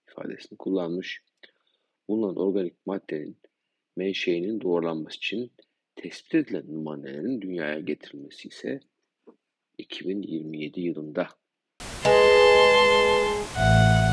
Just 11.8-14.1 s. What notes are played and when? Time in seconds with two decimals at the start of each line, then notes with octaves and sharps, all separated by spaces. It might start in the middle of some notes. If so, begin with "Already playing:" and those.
12.05 G#3 B4 A5 C6
13.57 A1 E5 F#5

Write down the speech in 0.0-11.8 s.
ifadesini kullanmış. Bulunan organik maddenin menşeinin doğrulanması için tespit edilen numunelerin dünyaya getirilmesi ise 2027 yılında